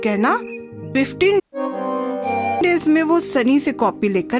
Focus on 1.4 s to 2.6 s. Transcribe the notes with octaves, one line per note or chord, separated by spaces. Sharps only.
C4 D#4 C#5
G3 B3 C4
G2 A#3 G5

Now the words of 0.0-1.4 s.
कहना 15